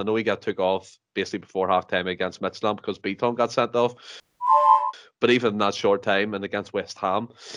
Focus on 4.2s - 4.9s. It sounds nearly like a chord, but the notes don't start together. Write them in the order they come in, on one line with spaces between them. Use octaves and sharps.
B5 C6 A5 D5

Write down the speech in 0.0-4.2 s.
I know he got took off basically before half time against Midtjylland because Bitton got sent off.